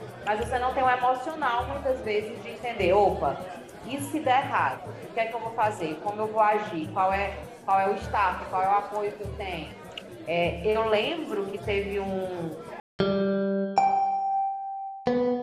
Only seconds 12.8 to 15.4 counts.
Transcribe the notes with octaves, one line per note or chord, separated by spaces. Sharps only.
G3
G5
B3